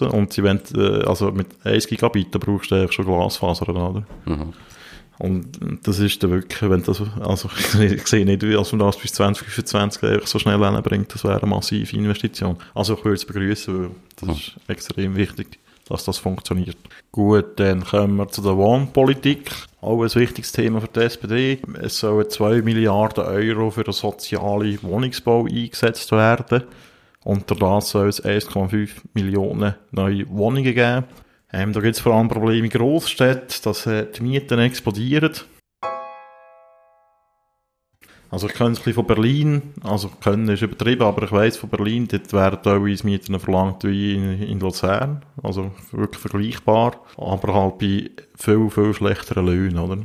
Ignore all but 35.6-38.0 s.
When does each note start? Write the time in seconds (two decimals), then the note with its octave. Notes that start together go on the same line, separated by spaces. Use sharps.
35.83 C5 E5 G#5 C#6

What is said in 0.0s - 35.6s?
Und sie wollen, äh, also mit 1 Gigabit, da brauchst du eigentlich schon Glasfaser, oder? Und das ist dann wirklich, wenn das, also ich sehe nicht, wie als man das bis 2025 eigentlich so schnell hinbringt, das wäre eine massive Investition. Also ich würde es begrüßen, weil das ist extrem wichtig, dass das funktioniert. Gut, dann kommen wir zu der Wohnpolitik. Auch ein wichtiges Thema für die SPD. Es sollen 2 Milliarden Euro für den sozialen Wohnungsbau eingesetzt werden. Und das soll es 1,5 Millionen neue Wohnungen geben. Ähm, da gibt es vor allem Probleme in Großstädten, dass äh, die Mieten explodieren.